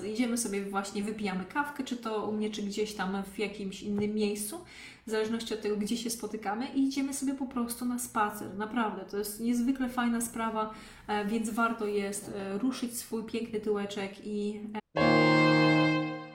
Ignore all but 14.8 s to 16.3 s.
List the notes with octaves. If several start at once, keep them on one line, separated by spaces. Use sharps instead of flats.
A#2 D#3 C5 C#5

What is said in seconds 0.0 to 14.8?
Idziemy sobie właśnie, wypijamy kawkę, czy to u mnie, czy gdzieś tam w jakimś innym miejscu, w zależności od tego, gdzie się spotykamy i idziemy sobie po prostu na spacer. Naprawdę, to jest niezwykle fajna sprawa, e, więc warto jest e, ruszyć swój piękny tyłeczek i